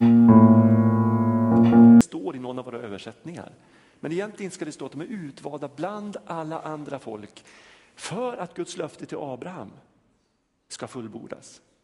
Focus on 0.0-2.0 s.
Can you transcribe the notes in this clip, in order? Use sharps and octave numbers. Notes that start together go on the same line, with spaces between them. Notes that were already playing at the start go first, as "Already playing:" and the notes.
Already playing: A#2
A2
A#2
A#2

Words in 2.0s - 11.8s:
står i någon av våra översättningar. Men egentligen ska det stå att de är utvalda bland alla andra folk för att Guds löfte till Abraham ska fullbordas.